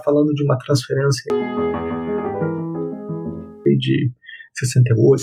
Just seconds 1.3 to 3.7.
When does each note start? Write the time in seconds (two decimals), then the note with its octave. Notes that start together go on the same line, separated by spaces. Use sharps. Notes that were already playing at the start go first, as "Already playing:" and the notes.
Already playing: B2 G#4
1.40 G#3
1.57 E2
1.74 E2
1.90 E2
2.07 G#3
2.18 G#4
2.24 G#2 G4
2.34 B4
2.41 E3 A#4
2.58 E3
2.74 C4 G#4
2.91 G#3
3.09 E3
3.25 F1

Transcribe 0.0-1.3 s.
falando de uma transferência